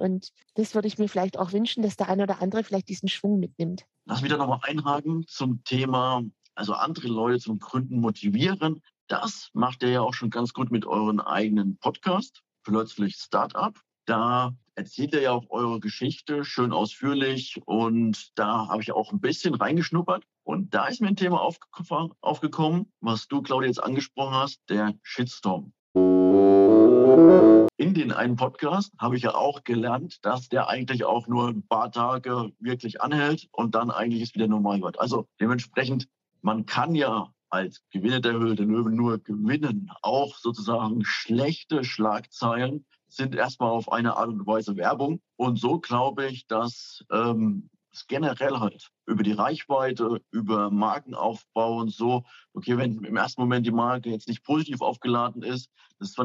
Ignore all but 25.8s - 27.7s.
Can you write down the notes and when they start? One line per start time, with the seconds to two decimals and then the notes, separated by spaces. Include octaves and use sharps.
25.96 F#2
26.32 G2
26.68 A2
26.86 B2
27.05 C3
27.16 E3
27.29 F#3
27.40 A2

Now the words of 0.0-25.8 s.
Und das würde ich mir vielleicht auch wünschen, dass der eine oder andere vielleicht diesen Schwung mitnimmt. Lass mich da nochmal einhaken zum Thema, also andere Leute zum Gründen motivieren. Das macht ihr ja auch schon ganz gut mit euren eigenen Podcast, plötzlich Startup. Da erzählt ihr ja auch eure Geschichte schön ausführlich und da habe ich auch ein bisschen reingeschnuppert. Und da ist mir ein Thema aufgekommen, was du, Claudia, jetzt angesprochen hast, der Shitstorm.